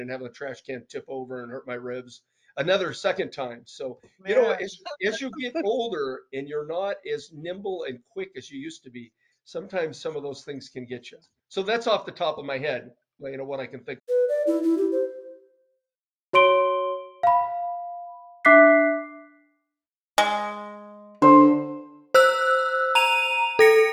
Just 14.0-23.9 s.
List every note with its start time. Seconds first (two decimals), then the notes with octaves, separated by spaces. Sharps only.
14.09 B4
14.29 D5
14.47 E4
14.63 E4
14.78 G4
14.92 C5
16.33 F#4 C#5 C6 D7 G7
17.23 F5 B5
18.45 D4 E5 D6 F#6 B6 C7
20.18 G#3
21.22 D3 C5
22.14 C5 E6 F#6
22.95 A#5 D#7 F7
23.59 A4 A#6 C#7